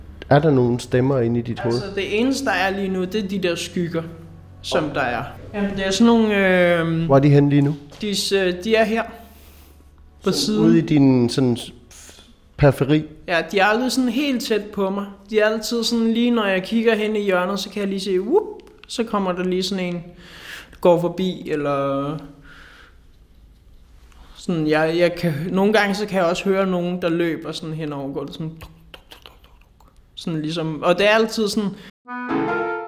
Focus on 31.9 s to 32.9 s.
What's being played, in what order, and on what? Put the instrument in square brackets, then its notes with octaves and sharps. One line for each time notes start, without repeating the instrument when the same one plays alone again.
[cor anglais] B3
[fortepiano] C#2 C#3 E3 [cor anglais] A4
[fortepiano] F4 A#4